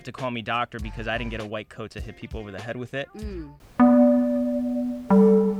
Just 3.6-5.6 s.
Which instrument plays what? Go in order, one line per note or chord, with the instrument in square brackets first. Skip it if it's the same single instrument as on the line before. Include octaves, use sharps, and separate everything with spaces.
[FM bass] B3 [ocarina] D5
[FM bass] G3 [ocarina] A4